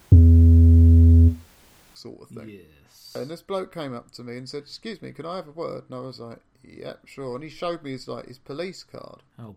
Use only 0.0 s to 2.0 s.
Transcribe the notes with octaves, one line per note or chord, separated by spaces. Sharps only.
E2